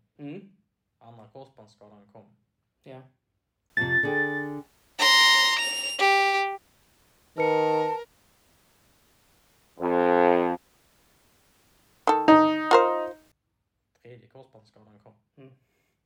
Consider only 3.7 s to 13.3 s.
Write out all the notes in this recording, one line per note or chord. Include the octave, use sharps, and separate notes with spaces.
F2 C3 A6
D3 G#4 G5
A#5 C6
F7
G4
D#3 A#4 B4 A5 C#7
F2
D#3 A4
D#4
F4 A#4 C5